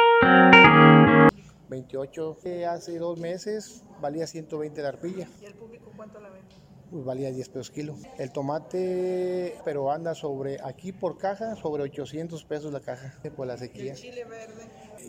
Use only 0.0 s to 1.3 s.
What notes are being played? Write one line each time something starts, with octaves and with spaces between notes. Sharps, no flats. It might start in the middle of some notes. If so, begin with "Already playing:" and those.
Already playing: A#4
F#3 C4
A#4
D#3 A#3 C#4 G#4
D#3 A#3 C#4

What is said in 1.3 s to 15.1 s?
28. Hace dos meses valía 120 la arpilla. ¿Y el público cuánto la vende? Pues valía 10 pesos kilo. El tomate, pero anda sobre, aquí por caja, sobre 800 pesos la caja por la sequía. ¿Y el chile verde?